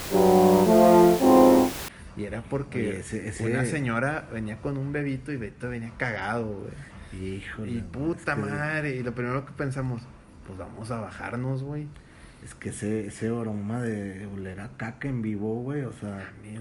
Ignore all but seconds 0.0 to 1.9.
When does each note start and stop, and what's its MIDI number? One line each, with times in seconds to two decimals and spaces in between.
0.12 0.61 43
0.12 0.61 54
0.66 1.12 53
0.66 1.12 57
1.20 1.63 41
1.20 1.63 44
1.20 1.63 47
1.20 1.63 53
1.20 1.63 54
1.20 1.63 60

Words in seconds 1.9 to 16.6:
Y era porque Oye, ese- ese- una señora venía con un bebito y Beto venía cagado, güey. Híjole. Y puta madre. Y lo primero que pensamos, pues vamos a bajarnos, güey. Es que ese, ese aroma de oler a caca en vivo, güey, o sea, Mames,